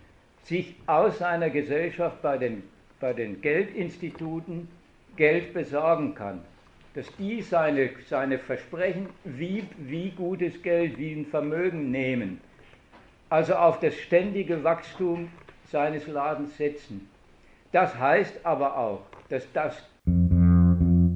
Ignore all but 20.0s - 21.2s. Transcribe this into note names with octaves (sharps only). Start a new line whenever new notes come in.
F2
F2
F2